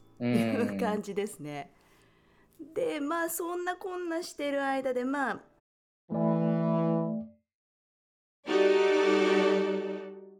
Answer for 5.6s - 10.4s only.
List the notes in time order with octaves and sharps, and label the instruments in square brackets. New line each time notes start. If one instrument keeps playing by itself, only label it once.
[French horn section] E3 [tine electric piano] A3 D5
[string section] G3 D#4 F#4 G4 A4 D5